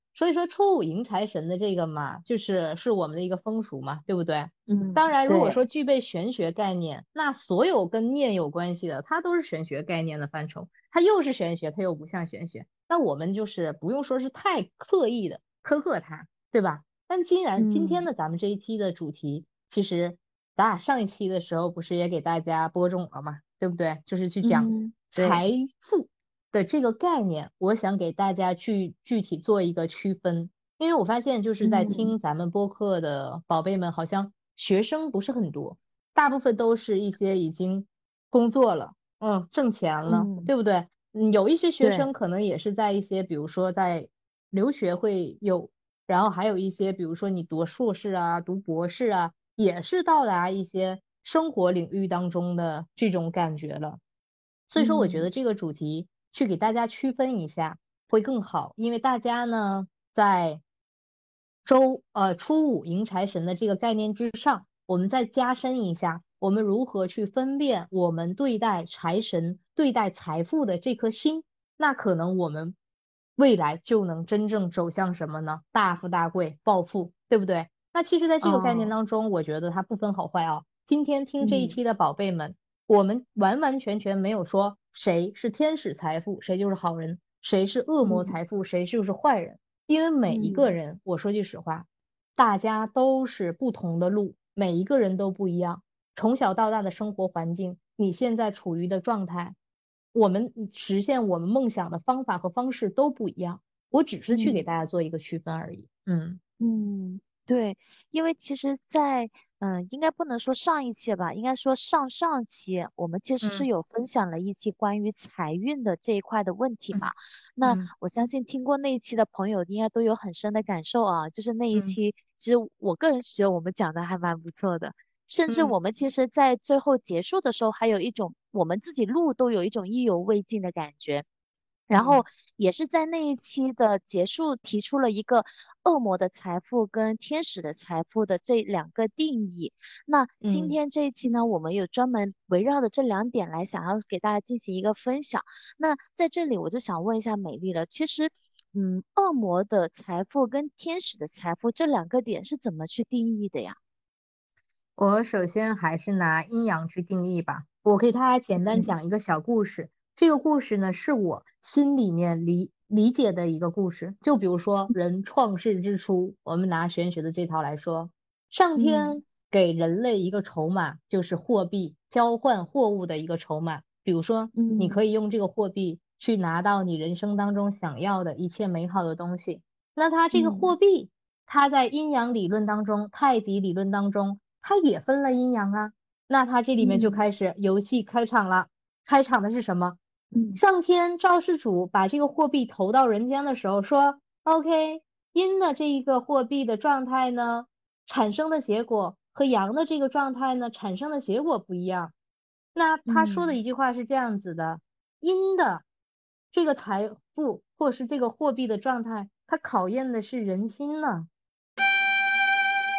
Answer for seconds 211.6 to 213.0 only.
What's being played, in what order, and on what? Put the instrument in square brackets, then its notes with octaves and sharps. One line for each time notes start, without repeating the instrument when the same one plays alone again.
[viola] G5